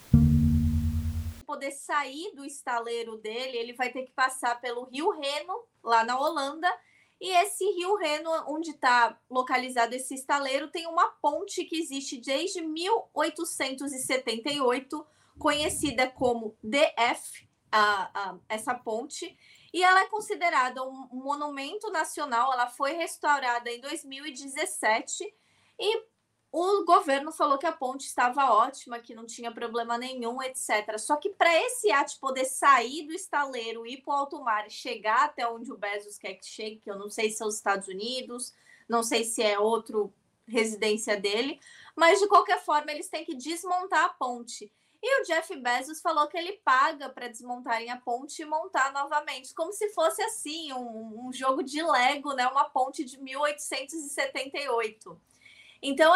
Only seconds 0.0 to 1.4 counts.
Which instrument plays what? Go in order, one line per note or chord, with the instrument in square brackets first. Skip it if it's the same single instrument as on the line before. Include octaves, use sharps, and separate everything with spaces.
[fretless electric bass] F1 D#2 D3 A#3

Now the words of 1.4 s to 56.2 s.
poder sair do estaleiro dele, ele vai ter que passar pelo Rio Reno, lá na Holanda. E esse Rio Reno, onde está localizado esse estaleiro, tem uma ponte que existe desde 1878, conhecida como DF, a, a, essa ponte, e ela é considerada um monumento nacional. Ela foi restaurada em 2017 e o governo falou que a ponte estava ótima, que não tinha problema nenhum, etc. Só que para esse iate poder sair do estaleiro, ir para o alto mar e chegar até onde o Bezos quer que chegue, que eu não sei se são os Estados Unidos, não sei se é outro residência dele, mas de qualquer forma eles têm que desmontar a ponte. E o Jeff Bezos falou que ele paga para desmontarem a ponte e montar novamente, como se fosse assim, um, um jogo de Lego, né? Uma ponte de 1878. Então